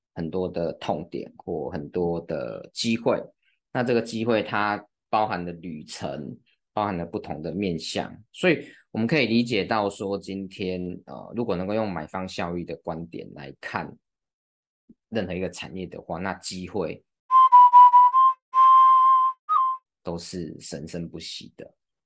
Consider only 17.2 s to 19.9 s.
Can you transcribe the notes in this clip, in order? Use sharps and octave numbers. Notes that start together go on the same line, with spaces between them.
C6
B5
B5
B5
C6
C6
D#6
C6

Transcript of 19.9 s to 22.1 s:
都是生生不息的。